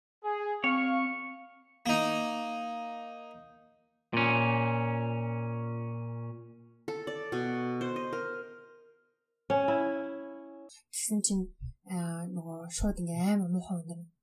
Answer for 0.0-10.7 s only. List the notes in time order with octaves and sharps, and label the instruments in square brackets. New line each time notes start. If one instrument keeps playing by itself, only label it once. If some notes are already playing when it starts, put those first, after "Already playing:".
[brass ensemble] G#4
[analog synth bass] C4 [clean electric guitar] C#5 [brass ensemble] F5 [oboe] C#6
[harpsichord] A#3 D#4
[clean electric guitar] A#2 C#4
[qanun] A4
D5
B2
C5
D#5
A#4
[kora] C#4
E4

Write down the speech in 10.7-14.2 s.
тэгсэн чинь нөгөө шууд ингээ амар муухай өнөр